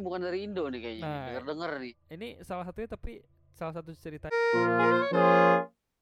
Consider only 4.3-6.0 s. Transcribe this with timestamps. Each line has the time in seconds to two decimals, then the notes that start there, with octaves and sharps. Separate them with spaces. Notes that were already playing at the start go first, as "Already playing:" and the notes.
Already playing: A#4
4.53 A#2 F3 A#3 F4
4.79 G#4
4.82 A#4
4.92 C5
5.02 C#5
5.12 F3 A#3 C#4 F4 G#4 C5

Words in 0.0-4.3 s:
bukan dari Indo nih kayaknya. Nah. Denger denger nih. Ini salah satunya tapi salah satu cerita